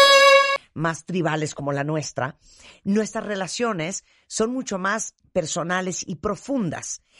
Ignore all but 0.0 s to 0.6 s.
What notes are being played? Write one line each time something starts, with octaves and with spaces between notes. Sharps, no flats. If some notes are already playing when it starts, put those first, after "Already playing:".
Already playing: C#5